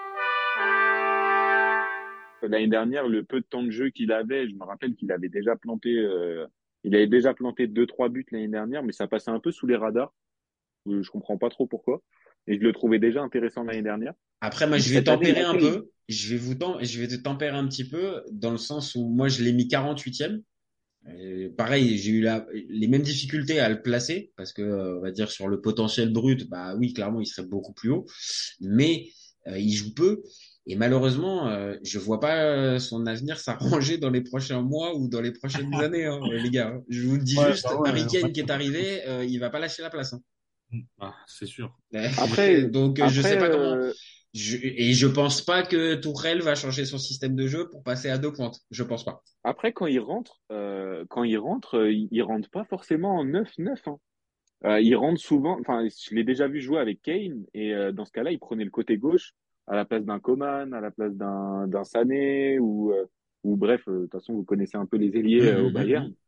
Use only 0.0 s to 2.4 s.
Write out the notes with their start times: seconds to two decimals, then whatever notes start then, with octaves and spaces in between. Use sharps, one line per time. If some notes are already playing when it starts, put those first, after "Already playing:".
Already playing: G4
0.17 B4 D5
0.56 A3 E4 G4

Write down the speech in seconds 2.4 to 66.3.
L'année dernière, le peu de temps de jeu qu'il avait, je me rappelle qu'il avait déjà planté, euh, il avait déjà planté deux trois buts l'année dernière, mais ça passait un peu sous les radars. Je comprends pas trop pourquoi et je le trouvais déjà intéressant l'année dernière. Après, moi, je vais tempérer un peu. Je vais vous je vais te tempérer un petit peu dans le sens où moi, je l'ai mis 48e. pareil, j'ai eu la, les mêmes difficultés à le placer parce que, on va dire sur le potentiel brut, bah oui, clairement, il serait beaucoup plus haut, mais euh, il joue peu. Et malheureusement, euh, je vois pas son avenir s'arranger dans les prochains mois ou dans les prochaines années, hein, les gars. Je vous le dis juste, bah Harry Kane qui est arrivé, euh, il va pas lâcher la place. Hein. Ah, c'est sûr. Après, donc après, je sais pas comment. Euh, Je, et je pense pas que Tourelle va changer son système de jeu pour passer à deux pointes. Je pense pas. Après, quand il rentre, euh, quand il rentre, euh, il, rentre pas forcément en 9-9. Hein. Euh, il rentre souvent. Enfin, je l'ai déjà vu jouer avec Kane et euh, dans ce cas-là, il prenait le côté gauche à la place d'un Coman, à la place d'un d'un Sané ou euh, ou bref. euh, De toute façon, vous connaissez un peu les ailiers euh, au Bayern.